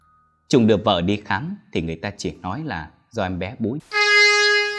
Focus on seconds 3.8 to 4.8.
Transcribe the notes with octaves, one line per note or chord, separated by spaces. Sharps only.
G#4